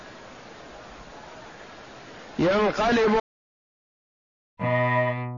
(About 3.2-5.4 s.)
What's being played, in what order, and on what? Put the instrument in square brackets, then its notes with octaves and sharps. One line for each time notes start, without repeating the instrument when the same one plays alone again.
[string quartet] B2 [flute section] D#5 B5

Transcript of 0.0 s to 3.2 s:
ينقلب